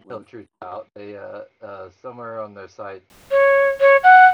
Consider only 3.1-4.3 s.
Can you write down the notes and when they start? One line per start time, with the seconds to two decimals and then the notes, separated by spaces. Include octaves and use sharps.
3.31 C#5
3.81 C#5
4.04 F#5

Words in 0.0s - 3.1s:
tell the truth out. They uh, uh somewhere on their site